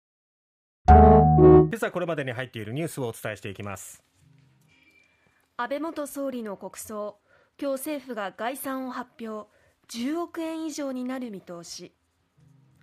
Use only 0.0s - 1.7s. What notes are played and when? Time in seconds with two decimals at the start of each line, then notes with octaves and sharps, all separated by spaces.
0.88 D#2 G#3 A3 F#5
1.37 F2 D#4 F#4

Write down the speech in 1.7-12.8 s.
今朝これまでに入っているニュースをお伝えしていきます。安倍元総理の国葬今日政府が概算を発表 10億円以上になる見通し。